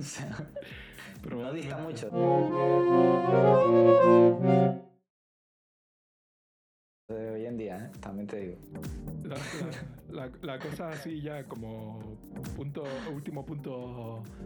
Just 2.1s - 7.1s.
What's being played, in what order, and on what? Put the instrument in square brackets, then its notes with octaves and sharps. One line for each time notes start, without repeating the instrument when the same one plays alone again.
[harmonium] C#3 F3 A#3
C#4
D#4
C#3 F3 F4
C3 F#3
C3 F#3 F#4
A#4
G#4
C5
A#2 F3 C#5
C#5
C#5
A#2 F3 C5
C3 F#3
F5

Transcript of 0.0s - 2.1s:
O sea, no Probablemente. dista mucho